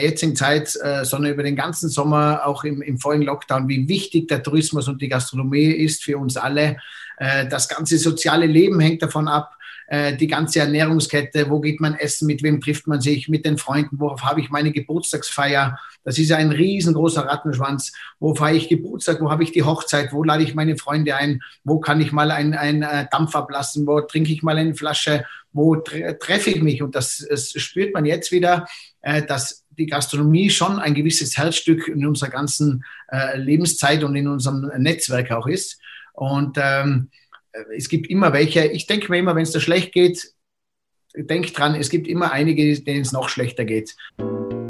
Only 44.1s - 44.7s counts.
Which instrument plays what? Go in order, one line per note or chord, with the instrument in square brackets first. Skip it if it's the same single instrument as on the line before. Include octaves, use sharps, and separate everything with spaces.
[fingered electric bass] A2 [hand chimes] A#3 D4 G4 B4
[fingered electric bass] A#2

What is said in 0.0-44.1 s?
jetzigen Zeit, äh, sondern über den ganzen Sommer, auch im, im vorigen Lockdown, wie wichtig der Tourismus und die Gastronomie ist für uns alle. Äh, das ganze soziale Leben hängt davon ab äh, die ganze Ernährungskette, wo geht man essen, mit wem trifft man sich, mit den Freunden, worauf habe ich meine Geburtstagsfeier. Das ist ja ein riesengroßer Rattenschwanz. Wo feiere ich Geburtstag, wo habe ich die Hochzeit, wo lade ich meine Freunde ein, wo kann ich mal einen, einen äh, Dampf ablassen, wo trinke ich mal eine Flasche, wo tre treffe ich mich. Und das, das spürt man jetzt wieder, äh, dass die Gastronomie schon ein gewisses Herzstück in unserer ganzen Lebenszeit und in unserem Netzwerk auch ist. Und ähm, äh, es gibt immer welche, ich denke mir immer, wenn es da schlecht geht, denk dran, es gibt immer einige, denen es noch schlechter geht.